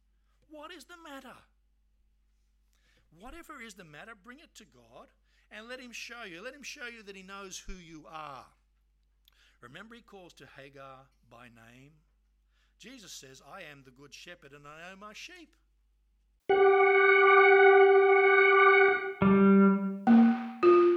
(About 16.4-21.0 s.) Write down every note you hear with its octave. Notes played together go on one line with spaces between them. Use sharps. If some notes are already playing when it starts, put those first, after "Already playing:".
G4 F#5
G3
A#3
F4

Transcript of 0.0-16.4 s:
What is the matter? Whatever is the matter, bring it to God and let Him show you. Let Him show you that He knows who you are. Remember, He calls to Hagar by name. Jesus says, I am the good shepherd and I know my sheep.